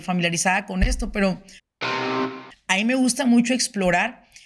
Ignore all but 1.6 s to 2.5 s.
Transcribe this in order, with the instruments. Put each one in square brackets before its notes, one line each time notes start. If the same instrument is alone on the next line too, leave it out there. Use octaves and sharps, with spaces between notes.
[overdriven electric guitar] B1 C3